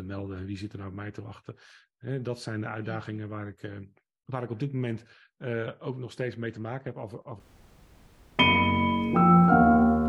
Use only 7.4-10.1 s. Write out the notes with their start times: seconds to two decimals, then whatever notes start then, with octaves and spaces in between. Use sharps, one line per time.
8.39 F#1 B5 C#7 D#7 G7
9.13 F3 G5 E6
9.48 D#2 F5 F#5 F6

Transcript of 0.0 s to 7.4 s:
melden? en Wie zit er nou op mij te wachten? Dat zijn de uitdagingen waar ik, eh, waar ik op dit moment eh, ook nog steeds mee te maken heb af, af